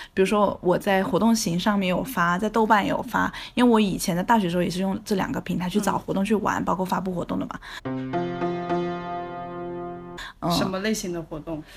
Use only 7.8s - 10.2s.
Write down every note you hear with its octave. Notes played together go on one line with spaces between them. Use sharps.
C3
F3
F3
F3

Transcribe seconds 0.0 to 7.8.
比如说我在活动型上面有发，在豆瓣也有发，因为我以前在大学时候也是用这两个平台去找活动去玩，包括发布活动的嘛。